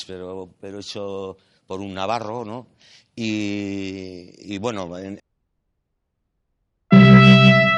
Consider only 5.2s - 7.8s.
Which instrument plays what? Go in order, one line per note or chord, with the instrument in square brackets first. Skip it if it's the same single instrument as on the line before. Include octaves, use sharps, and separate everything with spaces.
[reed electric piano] C3 G3 [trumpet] E5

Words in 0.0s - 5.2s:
pero, pero hecho por un navarro, ¿no? Y, y bueno, en-